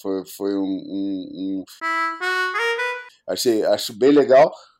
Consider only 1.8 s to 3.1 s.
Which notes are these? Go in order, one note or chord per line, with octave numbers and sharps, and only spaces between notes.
E4
F#4
G#4
A#4
B4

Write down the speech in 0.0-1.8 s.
Foi, foi um, um, um,